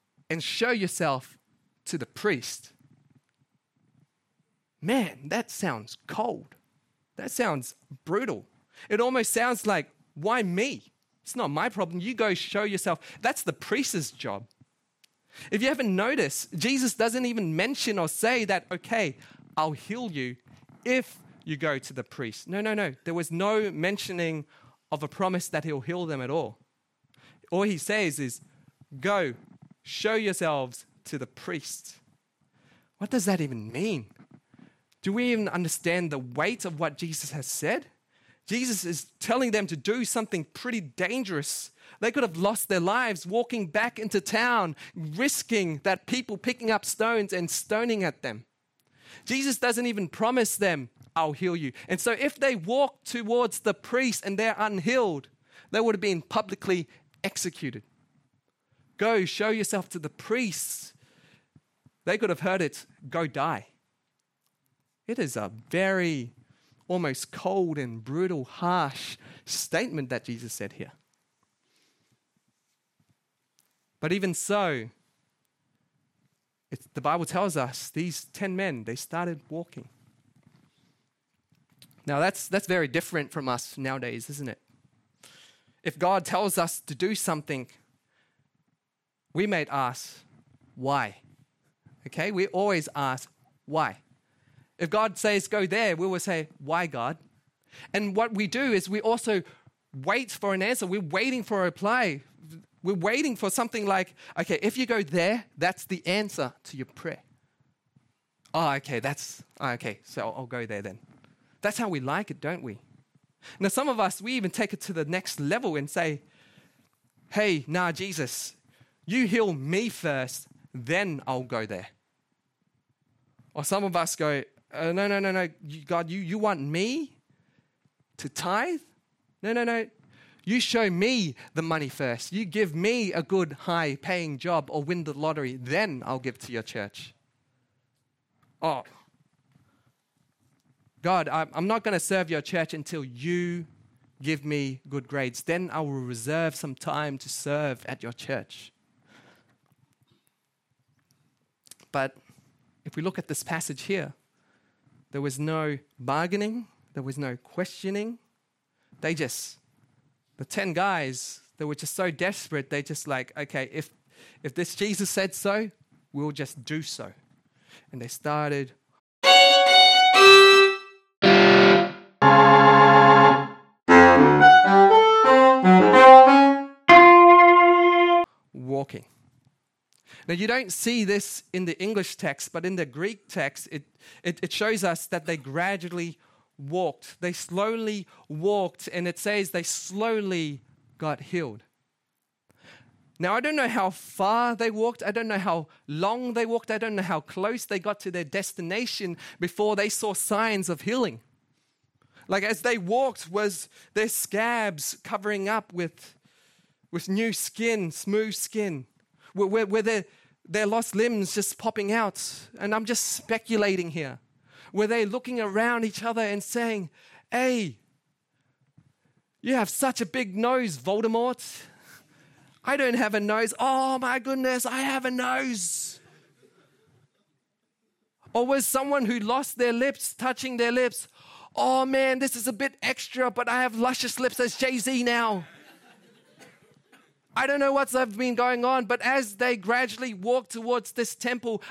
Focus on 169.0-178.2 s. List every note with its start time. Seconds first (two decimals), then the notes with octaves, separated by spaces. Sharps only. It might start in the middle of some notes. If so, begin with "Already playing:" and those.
169.23 C#5 F#5
169.66 F#5
170.13 G4 E6
171.24 G3 F4
172.22 C#3 G#3 C4 G#4 F5 A5
173.88 F2
174.16 D2
174.41 F#5
174.64 G3
174.90 A4
175.24 C4
175.64 F#3
175.79 G#2
175.93 C4
176.26 C#4
176.89 F4